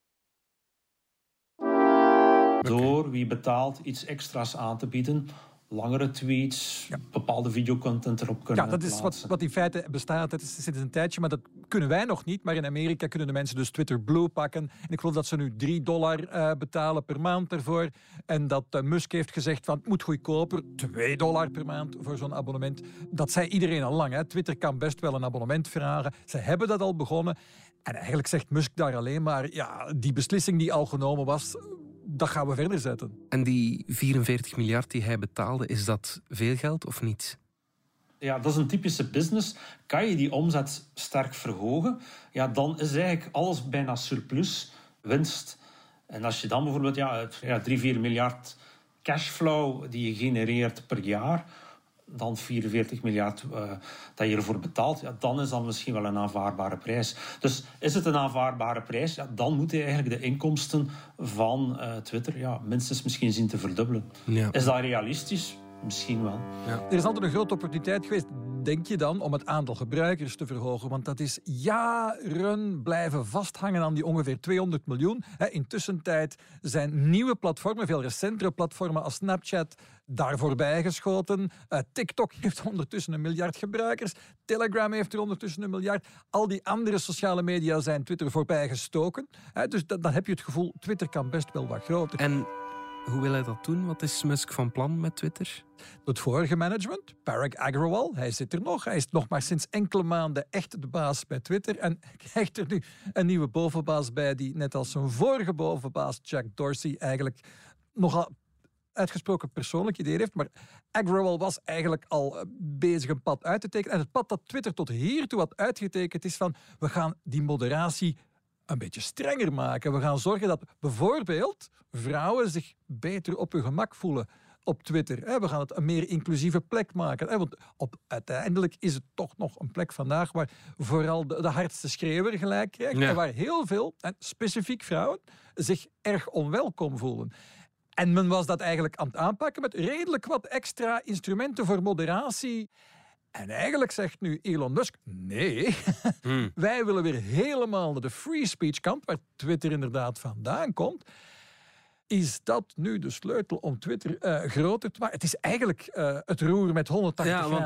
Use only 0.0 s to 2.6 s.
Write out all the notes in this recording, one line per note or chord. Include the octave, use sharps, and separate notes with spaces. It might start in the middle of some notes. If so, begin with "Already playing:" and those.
A#3 C#4 E4 F4 G4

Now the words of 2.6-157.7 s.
Door wie betaalt iets extra's aan te bieden langere tweets, bepaalde videocontent erop kunnen Ja, dat is wat, wat in feite bestaat. Dat is sinds een tijdje, maar dat kunnen wij nog niet. Maar in Amerika kunnen de mensen dus Twitter Blue pakken. En ik geloof dat ze nu 3 dollar uh, betalen per maand ervoor. En dat uh, Musk heeft gezegd van het moet goedkoper. 2 dollar per maand voor zo'n abonnement. Dat zei iedereen al lang. Hè. Twitter kan best wel een abonnement vragen. Ze hebben dat al begonnen. En eigenlijk zegt Musk daar alleen maar, ja, die beslissing die al genomen was, dat gaan we verder zetten. En die 44 miljard die hij betaalde, is dat veel geld of niet? Ja, dat is een typische business. Kan je die omzet sterk verhogen, ja, dan is eigenlijk alles bijna surplus, winst. En als je dan bijvoorbeeld ja, ja 3, 4 miljard cashflow die je genereert per jaar, dan 44 miljard uh, dat je ervoor betaalt, ja, dan is dat misschien wel een aanvaardbare prijs. Dus is het een aanvaardbare prijs, ja, dan moet je eigenlijk de inkomsten van uh, Twitter ja, minstens misschien zien te verdubbelen. Ja. Is dat realistisch? Misschien wel. Ja. Er is altijd een grote opportuniteit geweest denk je dan om het aantal gebruikers te verhogen? Want dat is jaren blijven vasthangen aan die ongeveer 200 miljoen. Intussen tijd zijn nieuwe platformen, veel recentere platformen als Snapchat, daar voorbij geschoten. Eh, TikTok heeft ondertussen een miljard gebruikers. Telegram heeft er ondertussen een miljard. Al die andere sociale media zijn Twitter voorbij gestoken. Dus dan heb je het gevoel, Twitter kan best wel wat groter. En hoe wil hij dat doen? Wat is Musk van plan met Twitter? Het vorige management, Parag Agrawal, hij zit er nog. Hij is nog maar sinds enkele maanden echt de baas bij Twitter. En krijgt er nu een nieuwe bovenbaas bij, die net als zijn vorige bovenbaas, Jack Dorsey, eigenlijk nogal uitgesproken persoonlijk idee heeft. Maar Agrawal was eigenlijk al eh, bezig een pad uit te tekenen. En het pad dat Twitter tot hiertoe had uitgetekend is van we gaan die moderatie een beetje strenger maken. We gaan zorgen dat bijvoorbeeld vrouwen zich beter op hun gemak voelen op Twitter. We gaan het een meer inclusieve plek maken. Want op, uiteindelijk is het toch nog een plek vandaag waar vooral de, de hardste schreeuwer gelijk krijgt. En waar heel veel, en specifiek vrouwen, zich erg onwelkom voelen. En men was dat eigenlijk aan het aanpakken met redelijk wat extra instrumenten voor moderatie. En eigenlijk zegt nu Elon Musk: nee, hmm. wij willen weer helemaal naar de free speech kant, waar Twitter inderdaad vandaan komt. Is dat nu de sleutel om Twitter uh, groter te maken? Het is eigenlijk uh, het roer met 180 ja, graden.